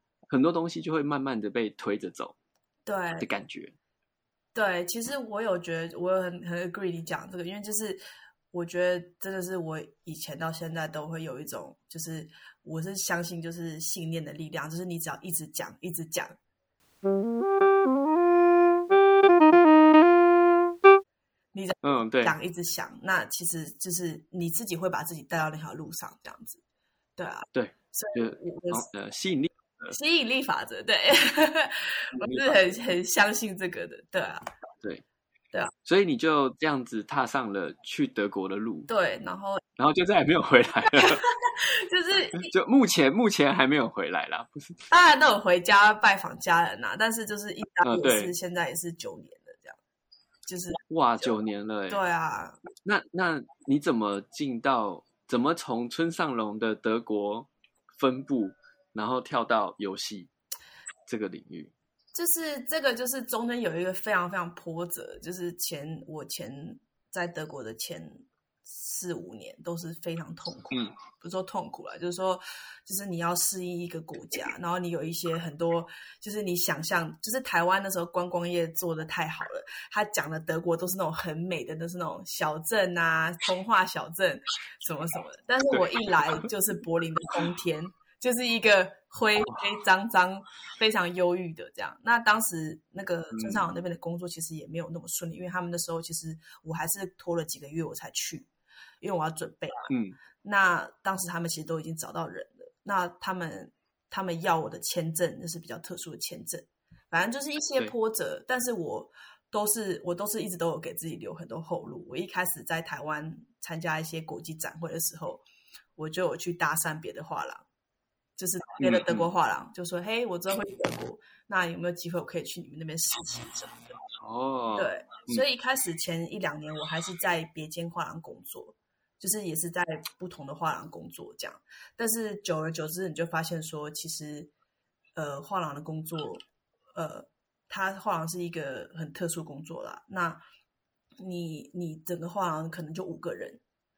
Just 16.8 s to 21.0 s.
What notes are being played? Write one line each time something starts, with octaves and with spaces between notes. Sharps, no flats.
G3
A#3
G4
G4
C4
C#4
D#4
F4
G4
G4
F4
D#4
F4
D#4
D#4
F4
G4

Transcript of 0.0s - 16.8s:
很多东西就会慢慢的被推着走，对的感觉。对，其实我有觉得，我很很 agree 你讲这个，因为就是 我觉得真的是我以前到现在都会有一种，就是我是相信就是信念的力量，就是你只要一直讲，一直讲。